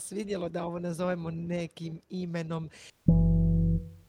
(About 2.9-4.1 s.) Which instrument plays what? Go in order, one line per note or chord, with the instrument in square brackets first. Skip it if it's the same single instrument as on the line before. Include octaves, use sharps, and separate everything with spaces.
[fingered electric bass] F#1 E3